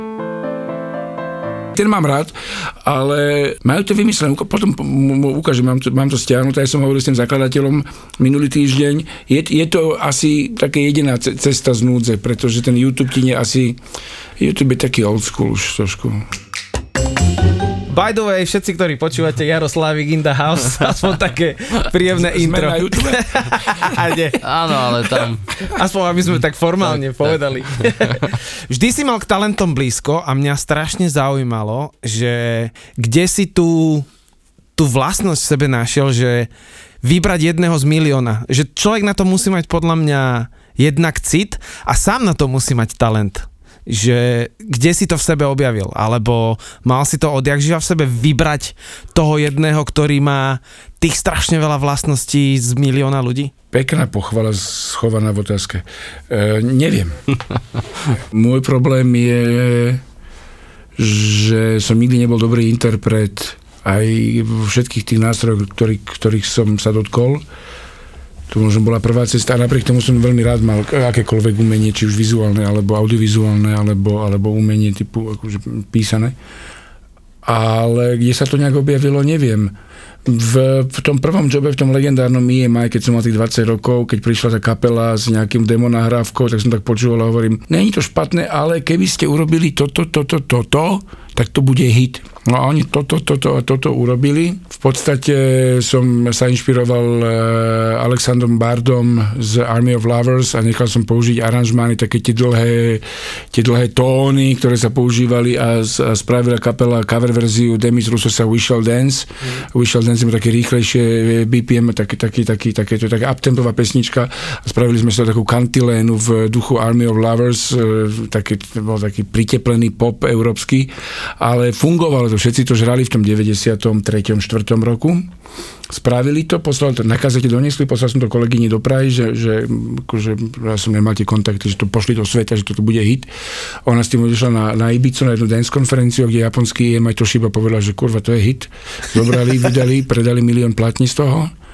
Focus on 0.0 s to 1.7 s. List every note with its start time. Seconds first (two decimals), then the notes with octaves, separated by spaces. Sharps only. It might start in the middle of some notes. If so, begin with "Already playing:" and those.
Already playing: A3
0.18 E3 C5
0.43 C4 D5
0.68 E3 C5 E5
0.94 C4 D5 F5
1.18 E3 C5 E5
1.43 A2 D5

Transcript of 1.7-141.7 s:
ten mám rád, ale majú to vymyslené. Uka- Potom mu- ukážem, mám to, mám to stiahnuté, ja som hovoril s tým zakladateľom minulý týždeň. Je, je to asi také jediná ce- cesta z núdze, pretože ten YouTube ti nie asi... YouTube je taký old school už trošku. By the way, všetci, ktorí počúvate Jaroslavik in the house, aspoň také príjemné Sme intro. na YouTube? A nie. Áno, ale tam... Aspoň aby sme tak formálne povedali. Vždy si mal k talentom blízko a mňa strašne zaujímalo, že kde si tú, tú vlastnosť v sebe našiel, že vybrať jedného z milióna. Že človek na to musí mať podľa mňa jednak cit a sám na to musí mať talent. že kde si to v sebe objavil, alebo mal si to odjak živa v sebe vybrať toho jedného, ktorý má tých strašne veľa vlastností z milióna ľudí? Pekná pochvala schovaná v otázke. E, neviem. Môj problém je, že som nikdy nebol dobrý interpret aj všetkých tých nástrojoch, ktorý, ktorých som sa dotkol. To možno bola prvá cesta a napriek tomu som veľmi rád mal akékoľvek umenie, či už vizuálne, alebo audiovizuálne, alebo, alebo umenie typu akože písané. Ale kde sa to nejak objavilo, neviem. V, v tom prvom jobe, v tom legendárnom EMI, keď som mal tých 20 rokov, keď prišla tá kapela s nejakým demo nahrávkou, tak som tak počúval a hovorím, není to špatné, ale keby ste urobili toto, toto, toto, tak to bude hit. No a oni toto, toto a toto urobili. V podstate som sa inšpiroval uh, Alexandrom Bardom z Army of Lovers a nechal som použiť aranžmány, také tie dlhé, tie dlhé tóny, ktoré sa používali a, a spravila kapela cover verziu Demis Russosa We Shall Dance. Mm. We Shall Dance je také rýchlejšie BPM, taký, taký, taký, také, to je taká uptempová pesnička a spravili sme sa takú kantilénu v duchu Army of Lovers, uh, taký, bol taký priteplený pop európsky, ale fungovalo to, všetci to žrali v tom 93. 4. roku. Spravili to, poslali to, na kazete doniesli, poslal som to kolegyni do Prahy, že, že akože, ja som nemal tie kontakty, že to pošli do sveta, že toto bude hit. Ona s tým odišla na, na Ibicu, na jednu dance konferenciu, kde japonský EMI Toshiba povedal, že kurva, to je hit. Zobrali, vydali, predali milión platní z toho